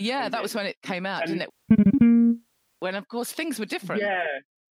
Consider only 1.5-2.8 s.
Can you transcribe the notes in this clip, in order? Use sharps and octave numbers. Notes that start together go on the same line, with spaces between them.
A3
G#3
G3
C#4
A#3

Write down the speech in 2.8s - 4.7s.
When, of course, things were different. Yeah,